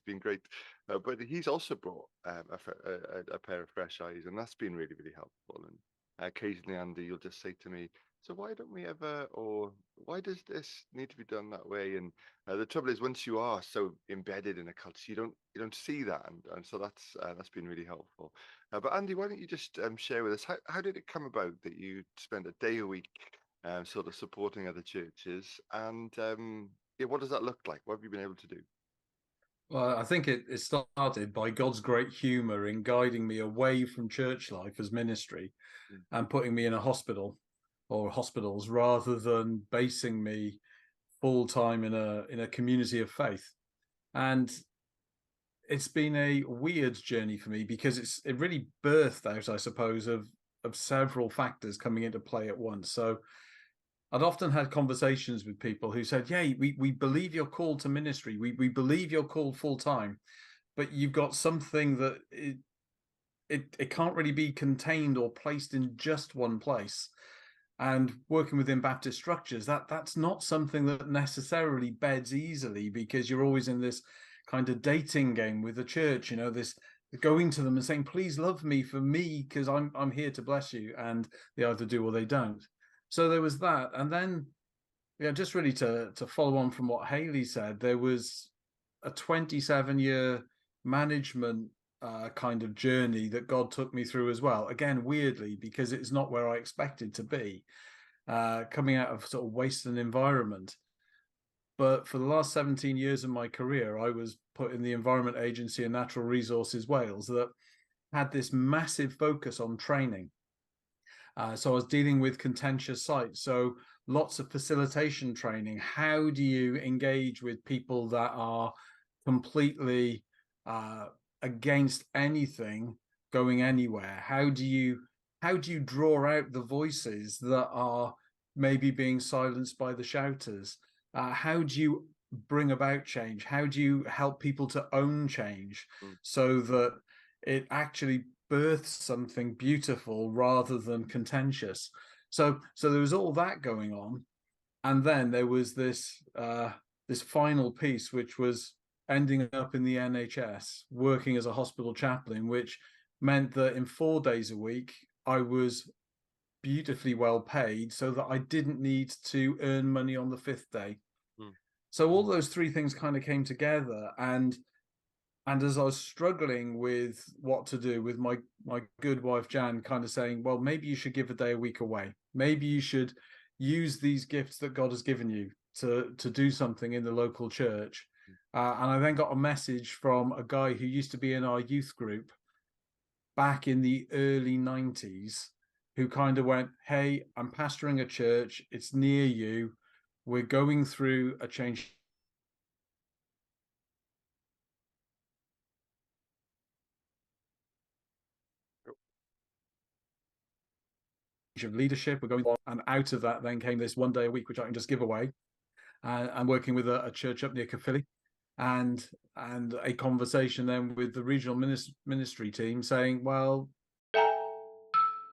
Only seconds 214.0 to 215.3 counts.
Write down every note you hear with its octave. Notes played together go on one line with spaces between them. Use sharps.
A4 E5 G5 G#5 A#5
E6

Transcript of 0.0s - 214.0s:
been great. But he's also brought um, a, a, a, pair of fresh eyes, and that's been really, really helpful. And occasionally, Andy, you'll just say to me, so why don't we ever or why does this need to be done that way? And uh, the trouble is once you are so embedded in a culture you don't you don't see that. And, and so that's uh, that's been really helpful. Uh, but andy why don't you just um, share with us how, how did it come about that you spent a day a week um, sort of supporting other churches? And um, yeah, what does that look like? What have you been able to do? Well, I think it, it started by God's great humor in guiding me away from church life as ministry mm. and putting me in a hospital or hospitals rather than basing me full time in a in a community of faith. And it's been a weird journey for me because it's it really birthed out i suppose of of several factors coming into play at once. So i'd often had conversations with people who said yeah we, we believe you're called to ministry. We, we believe you're called full time but you've got something that it, it it can't really be contained or placed in just one place and working within Baptist structures, that that's not something that necessarily beds easily because you're always in this kind of dating game with the church, you know, this going to them and saying, please love me for me, because I'm I'm here to bless you. And they either do or they don't. So there was that. And then yeah, just really to to follow on from what Hayley said, there was a 27 year management uh, kind of journey that God took me through as well. Again, weirdly, because it's not where I expected to be, uh, coming out of sort of Western environment. But for the last 17 years of my career, I was put in the Environment Agency and Natural Resources Wales that had this massive focus on training. Uh, so I was dealing with contentious sites. So lots of facilitation training. How do you engage with people that are completely uh, against anything going anywhere? How do you how do you draw out the voices that are maybe being silenced by the shouters? Uh, how do you bring about change? How do you help people to own change mm. so that it actually births something beautiful rather than contentious? So so there was all that going on and then there was this uh this final piece which was ending up in the NHS working as a hospital chaplain, which meant that in four days a week, I was beautifully well paid so that I didn't need to earn money on the fifth day. Hmm. So all those three things kind of came together and and as I was struggling with what to do with my my good wife Jan kind of saying, well, maybe you should give a day a week away. Maybe you should use these gifts that God has given you to to do something in the local church uh, and I then got a message from a guy who used to be in our youth group back in the early 90s who kind of went, Hey, I'm pastoring a church. It's near you. We're going through a change. of leadership we're going on and out of that then came this one day a week which i can just give away uh, i'm working with a, a church up near Caerphilly and and a conversation then with the regional ministry team saying, well,